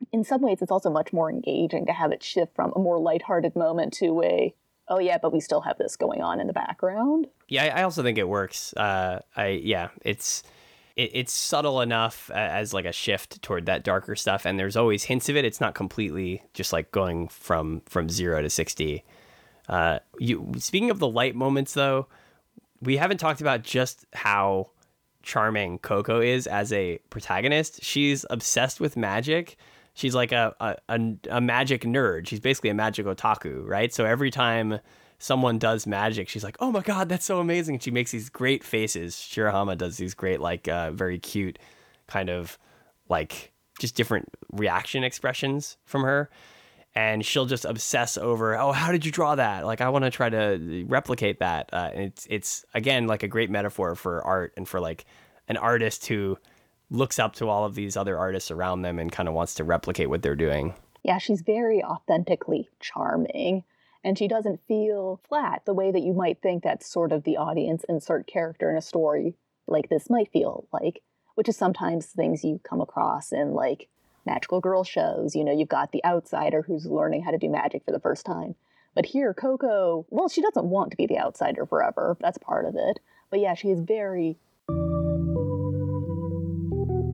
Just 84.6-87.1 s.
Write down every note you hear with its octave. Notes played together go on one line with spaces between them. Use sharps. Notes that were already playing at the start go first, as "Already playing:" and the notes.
E2 C#3 E3 D5
G2 D3 B4
F#2 E3
E2 B2 G4
F#4